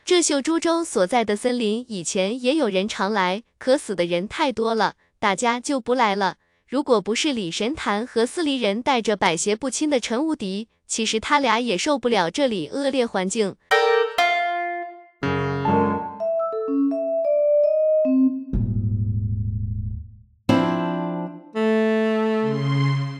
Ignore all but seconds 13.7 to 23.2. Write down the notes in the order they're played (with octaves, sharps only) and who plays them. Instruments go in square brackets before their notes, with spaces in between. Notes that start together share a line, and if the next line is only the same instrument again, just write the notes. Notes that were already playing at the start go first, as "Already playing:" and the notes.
[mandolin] A4 A#4 D5 G5
F4
[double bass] F#2 [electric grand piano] C#3
[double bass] F#2 [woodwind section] A#2 D3 G#3 [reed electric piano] A5
[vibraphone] E5
E6
A4
C#4
E5
D5
D#5
C4
[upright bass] D#1 G#2
[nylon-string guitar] F3 C4 D4 E4 C5
[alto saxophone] A3
[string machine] C#3 C6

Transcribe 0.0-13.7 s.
这秀珠州所在的森林，以前也有人常来，可死的人太多了，大家就不来了。如果不是李神坛和司离人带着百邪不侵的陈无敌，其实他俩也受不了这里恶劣环境。